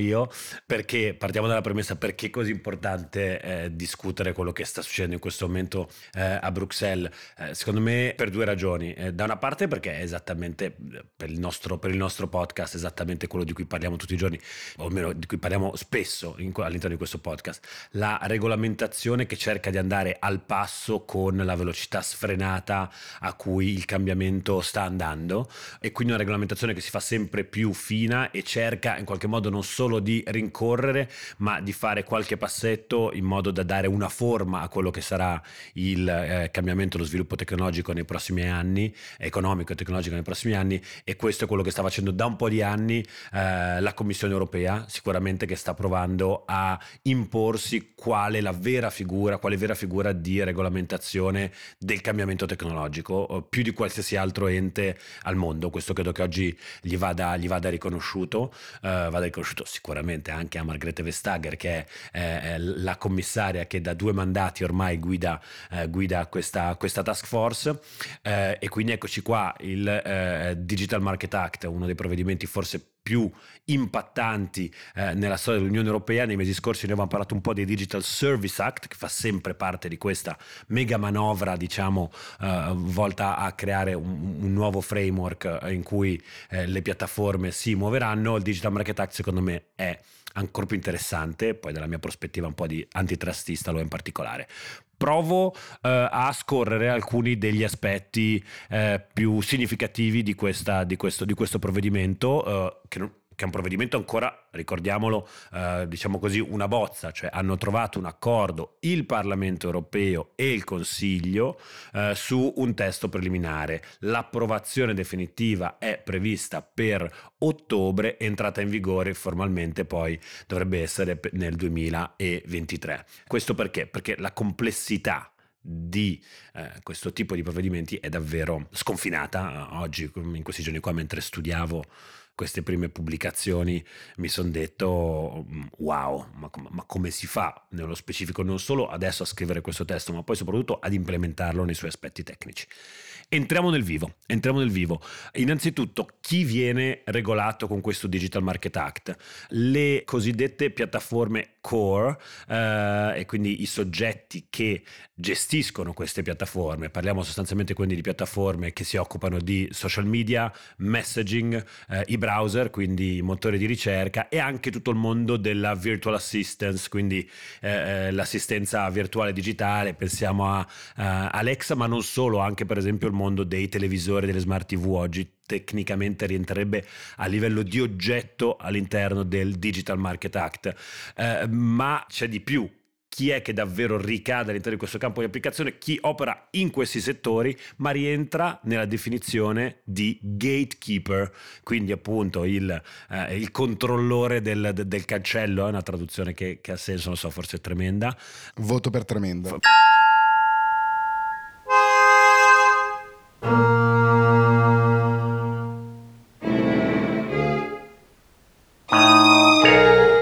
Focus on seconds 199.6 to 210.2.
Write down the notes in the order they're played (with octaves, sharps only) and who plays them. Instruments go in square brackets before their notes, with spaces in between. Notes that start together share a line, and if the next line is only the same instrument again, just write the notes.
[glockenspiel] A5 F6 G#6 A#6 F7
[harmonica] G#4 C5
[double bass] A#2 A#3
[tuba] D#1 [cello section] C3 A3 E4
[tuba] D2 [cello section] G#4 F5
[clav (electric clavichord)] A2 [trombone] D#4 [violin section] D#6
[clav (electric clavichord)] B1 C#5 A#5 [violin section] G#4 [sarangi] A#4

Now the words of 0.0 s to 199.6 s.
io, perché partiamo dalla premessa perché è così importante eh, discutere quello che sta succedendo in questo momento eh, a Bruxelles. Eh, secondo me per due ragioni. Eh, da una parte perché è esattamente per il, nostro, per il nostro podcast, esattamente quello di cui parliamo tutti i giorni, o almeno di cui parliamo spesso in, all'interno di questo podcast, la regolamentazione che cerca di andare al passo con la velocità sfrenata a cui il cambiamento sta andando e quindi una regolamentazione che si fa sempre più fina e cerca in qualche modo non solo di rincorrere, ma di fare qualche passetto in modo da dare una forma a quello che sarà il eh, cambiamento, lo sviluppo tecnologico nei prossimi anni, economico e tecnologico nei prossimi anni e questo è quello che sta facendo da un po' di anni eh, la Commissione europea, sicuramente che sta provando a imporsi quale la vera figura, quale vera figura di regolamentazione del cambiamento tecnologico, eh, più di qualsiasi altro ente al mondo. Questo credo che oggi gli vada, gli vada riconosciuto. Uh, vada riconosciuto sicuramente anche a Margrethe Vestager che è eh, la commissaria che da due mandati ormai guida, eh, guida questa, questa, task force. Eh, e quindi eccoci qua il eh, Digital Market Act, uno dei provvedimenti forse più impattanti eh, nella storia dell'Unione Europea. Nei mesi scorsi noi abbiamo parlato un po' di Digital Service Act, che fa sempre parte di questa mega manovra, diciamo, eh, volta a creare un, un nuovo framework in cui eh, le piattaforme si muoveranno. Il Digital Market Act, secondo me, è ancora più interessante, poi dalla mia prospettiva un po' di antitrustista lo è in particolare provo eh, a scorrere alcuni degli aspetti eh, più significativi di, questa, di, questo, di questo, provvedimento eh, che non, che è un provvedimento ancora, ricordiamolo, eh, diciamo così, una bozza, cioè hanno trovato un accordo il Parlamento europeo e il Consiglio eh, su un testo preliminare. L'approvazione definitiva è prevista per ottobre, entrata in vigore formalmente poi dovrebbe essere nel 2023. Questo perché? Perché la complessità di eh, questo tipo di provvedimenti è davvero sconfinata. Oggi, in questi giorni qua, mentre studiavo queste prime pubblicazioni mi sono detto mm, wow, ma, ma, come si fa nello specifico non solo adesso a scrivere questo testo, ma poi soprattutto ad implementarlo nei suoi aspetti tecnici. Entriamo nel vivo, entriamo nel vivo. Innanzitutto, chi viene regolato con questo Digital Market Act? Le cosiddette piattaforme core eh, e quindi i soggetti che gestiscono queste piattaforme. Parliamo sostanzialmente quindi di piattaforme che si occupano di social media, messaging, eh, browser, quindi i motori di ricerca e anche tutto il mondo della virtual assistance, quindi eh, eh l'assistenza virtuale digitale. Pensiamo a Alexa, ma non solo, anche per esempio il mondo dei televisori, delle smart TV oggi tecnicamente rientrerebbe a livello di oggetto all'interno del Digital Market Act, eh, ma c'è di più chi è che davvero ricade all'interno di questo campo di applicazione, chi opera in questi settori, ma rientra nella definizione di gatekeeper, quindi appunto il, eh, il controllore del, del, cancello, è una traduzione che, che, ha senso, non so, forse è tremenda. Voto per tremendo.